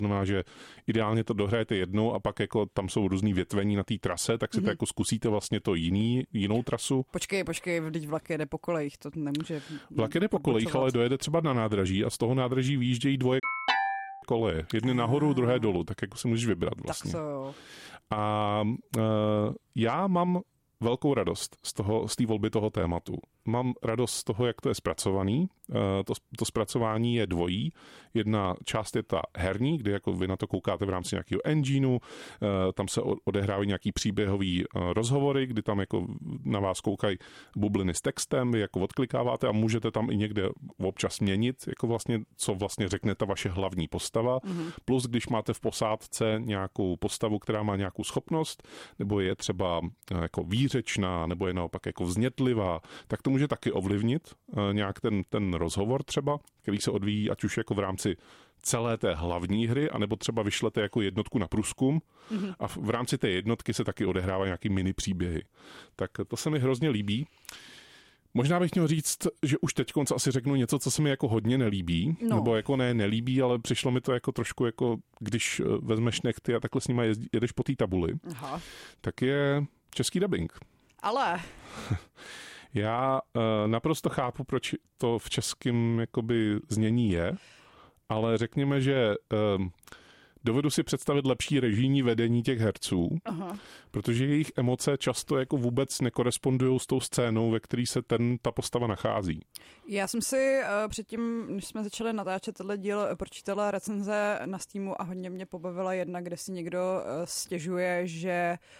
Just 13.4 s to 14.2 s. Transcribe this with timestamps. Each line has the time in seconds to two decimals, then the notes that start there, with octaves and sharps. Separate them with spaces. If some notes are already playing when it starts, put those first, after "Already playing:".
13.43 C6 E6 C#7
13.68 F#5 G5 A5 B5 G#6 A6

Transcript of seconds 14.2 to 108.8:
koleje. Jedny nahoru, druhé dolů, tak jako si můžeš vybrat vlastně. Tak jo. A uh, já mám velkou radost z, toho, z té volby toho tématu. Mám radost z toho, jak to je zpracovaný. Eh, to, to zpracování je dvojí. Jedna část je ta herní, kdy jako vy na to koukáte v rámci nějakého engineu, eh, tam se odehrávají nějaký příběhový eh, rozhovory, kdy tam jako na vás koukají bubliny s textem, vy jako odklikáváte a můžete tam i někde občas měnit, jako vlastně, co vlastně řekne ta vaše hlavní postava. Mm-hmm. Plus, když máte v posádce nějakou postavu, která má nějakou schopnost, nebo je třeba jako výřečná, nebo je naopak jako vznětlivá, tak to může taky ovlivnit nějak ten, ten rozhovor třeba, který se odvíjí ať už jako v rámci celé té hlavní hry, anebo třeba vyšlete jako jednotku na průzkum mm-hmm. a v rámci té jednotky se taky odehrává nějaký mini příběhy. Tak to se mi hrozně líbí. Možná bych měl říct, že už teď asi řeknu něco, co se mi jako hodně nelíbí, no. nebo jako ne nelíbí, ale přišlo mi to jako trošku jako, když eh, vezmeš nechty a takhle s nimi jedeš po té tabuli, Aha. tak je český dubbing. Ale... Já uh, naprosto chápu, proč to v českém jakoby znění je, ale řekněme, že uh, dovedu si představit lepší režijní vedení těch herců, Aha. protože jejich emoce často jako vůbec nekorespondují s tou scénou, ve které se ten, ta postava nachází. Já jsem si uh, předtím, než jsme začali natáčet tenhle díl, pročítala recenze na Steamu a hodně mě pobavila jedna, kde si někdo uh, stěžuje, že